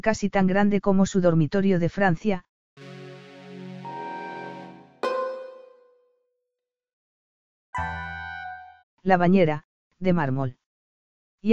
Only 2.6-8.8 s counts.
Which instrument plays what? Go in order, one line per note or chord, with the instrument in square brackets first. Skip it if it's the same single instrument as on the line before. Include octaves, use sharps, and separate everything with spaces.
[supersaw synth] C#3 F#3
[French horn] E2 [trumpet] G5 [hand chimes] A#5
[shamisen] B4 C5
[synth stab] E2 A5 B5 [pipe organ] F#5 G5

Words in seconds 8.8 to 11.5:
la bañera, de mármol. Y